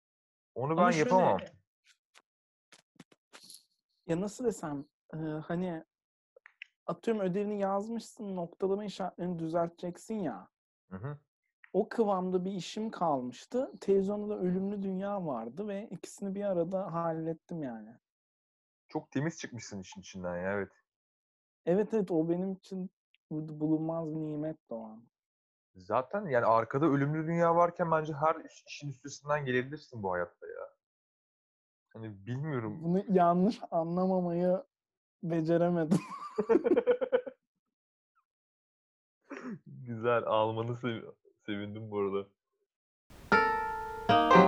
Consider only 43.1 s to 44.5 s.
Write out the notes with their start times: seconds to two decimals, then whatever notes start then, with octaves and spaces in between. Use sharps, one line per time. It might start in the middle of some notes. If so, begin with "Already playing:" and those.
43.32 A4 A#4 F6
44.09 A#3 D#4
44.31 F#3 G4 C5